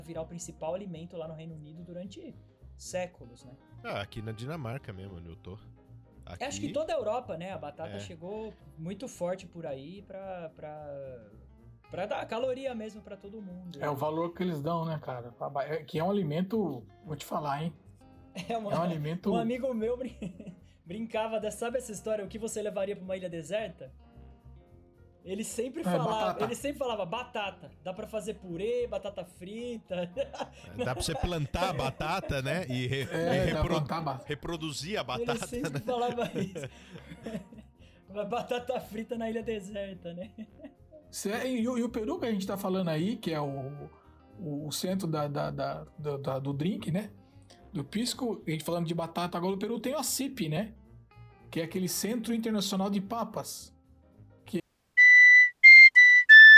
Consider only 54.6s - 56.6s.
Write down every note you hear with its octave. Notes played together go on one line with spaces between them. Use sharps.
B6
C7
B6
A6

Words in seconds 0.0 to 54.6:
virar o principal alimento lá no Reino Unido durante séculos, né. Ah, aqui na Dinamarca mesmo, onde eu tô. Aqui, Acho que toda a Europa, né, a batata É. chegou muito forte por aí para para para dar caloria mesmo para todo mundo. É o valor que eles dão, né, cara? É- Que é um alimento. Vou te falar, hein? É uma- É um alimento. Um amigo meu brin- brincava dessa, sabe essa história, o que você levaria pra uma ilha deserta? Ele sempre falava, batata. ele sempre falava batata. Dá pra fazer purê, batata frita. Dá pra você plantar a batata, né? E, re- É, e repro- reproduzir a ele batata. sempre falava isso. Uma batata frita na ilha deserta, né? É, E, o- Peru que a gente tá falando aí, que é o, o, centro da, da- da- da- do drink, né? Do pisco, a gente falando de batata, agora o Peru tem o CIP, né? Que é aquele Centro Internacional de Papas. Que